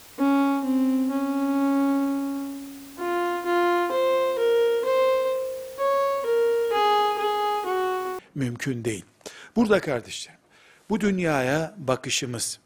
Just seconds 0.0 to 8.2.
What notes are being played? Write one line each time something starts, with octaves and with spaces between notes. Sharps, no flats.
C#4
C4
C#4
F4
F4
C5
A#4
C5
C#5
A#4
G#4
G#4
F#4